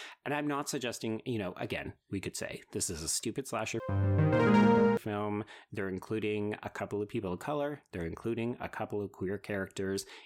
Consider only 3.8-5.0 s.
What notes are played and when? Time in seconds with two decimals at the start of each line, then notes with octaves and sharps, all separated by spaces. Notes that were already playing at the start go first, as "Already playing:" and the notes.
Already playing: C5
3.89 G2
4.03 G3
4.18 D#3
4.32 A#2 C5
4.39 A#4
4.47 G#3 G#4
4.54 A#4
4.61 A#2
4.77 G#3